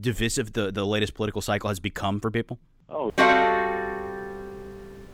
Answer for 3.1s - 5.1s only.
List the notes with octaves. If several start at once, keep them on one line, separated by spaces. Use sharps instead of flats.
G3 C4 F#4 A4 D#5 F5